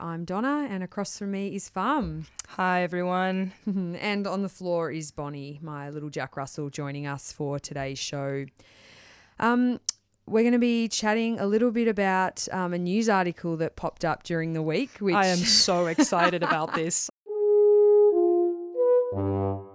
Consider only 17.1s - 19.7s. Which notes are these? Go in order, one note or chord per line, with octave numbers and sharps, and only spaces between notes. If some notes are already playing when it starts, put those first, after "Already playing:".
G#4
F4
B4
G2